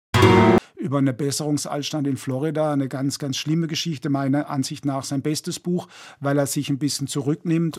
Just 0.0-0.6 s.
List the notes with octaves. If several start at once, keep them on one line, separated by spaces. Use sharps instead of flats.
B2
A#2 F#3
A2